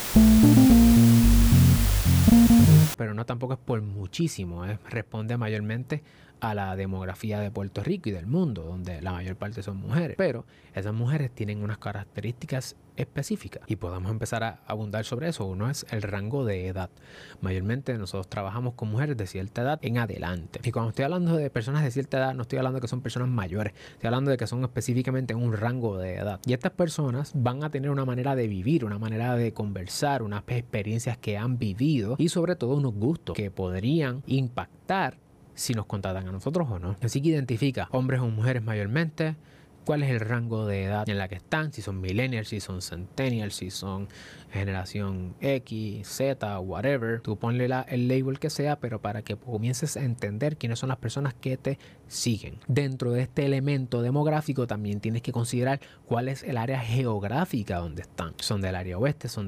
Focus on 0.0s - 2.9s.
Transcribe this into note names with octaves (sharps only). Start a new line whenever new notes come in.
A#1 A3
A#2 D4
C4
A#1 A#3
A#2
G1
F2 C3
G1
F2 C3
A3
A1 A#3
A#3
G2 D3
D#3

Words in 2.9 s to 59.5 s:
pero no tampoco es por muchísimo. responde mayormente a la demografía de Puerto Rico y del mundo, donde la mayor parte son mujeres. Pero esas mujeres tienen unas características específicas y podemos empezar a abundar sobre eso. Uno es el rango de edad. Mayormente nosotros trabajamos con mujeres de cierta edad en adelante. Y cuando estoy hablando de personas de cierta edad, no estoy hablando de que son personas mayores, estoy hablando de que son específicamente en un rango de edad. Y estas personas van a tener una manera de vivir, una manera de conversar, unas experiencias que han vivido y sobre todo unos gustos que podrían impactar si nos contratan a nosotros o no. Así que identifica hombres o mujeres mayormente, cuál es el rango de edad en la que están, si son millennials, si son centennials, si son generación X, Z, whatever. Tú ponle el label que sea, pero para que comiences a entender quiénes son las personas que te siguen. Dentro de este elemento demográfico también tienes que considerar cuál es el área geográfica donde están. Son del área oeste, son